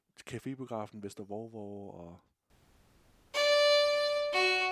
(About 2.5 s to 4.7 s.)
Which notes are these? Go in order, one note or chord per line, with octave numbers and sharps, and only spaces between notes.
D5
F#4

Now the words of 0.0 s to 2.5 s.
cafébiografen Vestervorvor og...